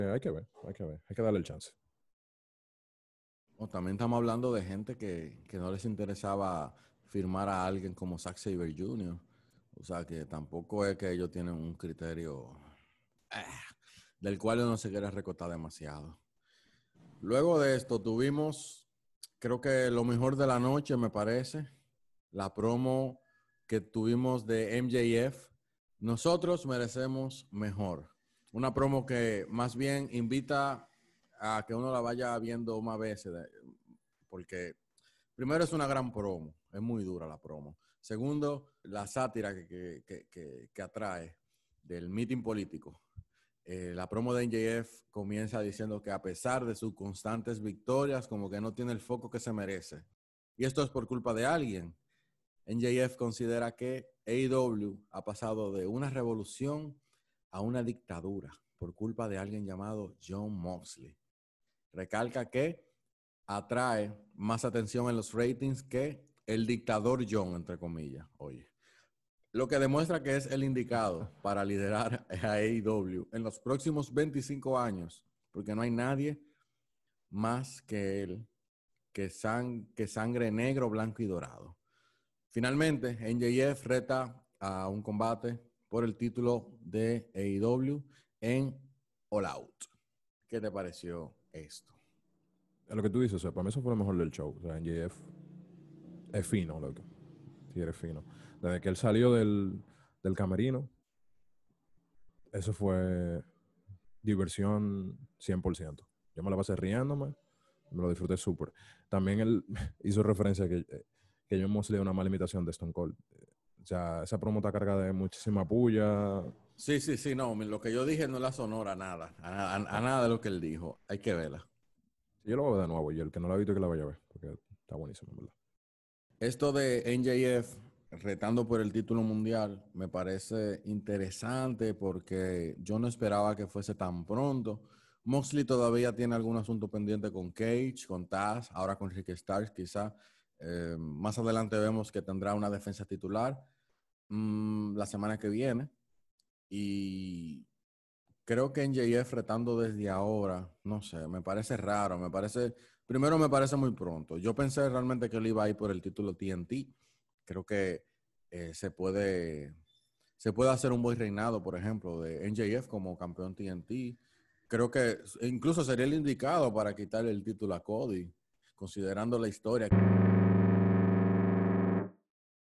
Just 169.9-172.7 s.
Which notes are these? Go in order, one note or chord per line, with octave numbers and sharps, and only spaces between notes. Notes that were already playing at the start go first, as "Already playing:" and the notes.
G#2 F#3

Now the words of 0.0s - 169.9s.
hay que ver, hay que ver, hay que darle el chance. o también estamos hablando de gente que, que no les interesaba firmar a alguien como Zack Saber Jr. O sea que tampoco es que ellos tienen un criterio ah, del cual uno se quiere recortar demasiado. Luego de esto tuvimos, creo que lo mejor de la noche me parece, la promo que tuvimos de MJF. Nosotros merecemos mejor. Una promo que más bien invita a que uno la vaya viendo más veces, porque primero es una gran promo, es muy dura la promo. Segundo, la sátira que, que- que- que- atrae del meeting político. Eh, la promo de NJF comienza diciendo que a pesar de sus constantes victorias, como que no tiene el foco que se merece. Y esto es por culpa de alguien. NJF considera que AEW ha pasado de una revolución a una dictadura por culpa de alguien llamado John Moxley. Recalca que atrae más atención en los ratings que el dictador John, entre comillas. Oye, lo que demuestra que es el indicado para liderar a AEW en los próximos 25 años, porque no hay nadie más que él que, sang- que sangre negro, blanco y dorado. Finalmente, NJF reta a un combate por el título de AEW en All Out. ¿Qué te pareció esto? Es lo que tú dices, o sea, para mí eso fue lo mejor del show. O sea, NJF es fino, loco. Sí, eres fino. Desde que él salió del, del camerino, eso fue diversión 100%. Yo me la pasé riéndome, me lo disfruté súper. También él hizo referencia a que, que John Mosley es una mala imitación de Stone Cold. O sea, esa promo está cargada de muchísima puya. Sí, sí, sí, no, lo que yo dije no la sonora a nada, a, a- a nada de lo que él dijo. Hay que verla. Yo lo voy a ver de nuevo y el que no la ha visto que la vaya a ver, porque está buenísimo, en ¿verdad? Esto de NJF retando por el título mundial me parece interesante porque yo no esperaba que fuese tan pronto. Moxley todavía tiene algún asunto pendiente con Cage, con Taz, ahora con Ricky Starks quizá. Eh, más adelante vemos que tendrá una defensa titular mm, la semana que viene. Y creo que NJF retando desde ahora, no sé, me parece raro, me parece, primero me parece muy pronto. Yo pensé realmente que él iba a ir por el título TNT. Creo que eh, se puede se puede hacer un buen reinado, por ejemplo, de NJF como campeón TNT. Creo que incluso sería el indicado para quitar el título a Cody. considerando la historia